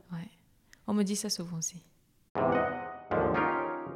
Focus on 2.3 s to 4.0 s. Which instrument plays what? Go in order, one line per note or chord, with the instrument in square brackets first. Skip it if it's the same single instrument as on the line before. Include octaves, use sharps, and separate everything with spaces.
[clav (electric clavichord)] E2 G#2 C3
D#5 F#5
D#2 G#2 D3 F3
C#4 D#4 F4 G4 A#4 C#5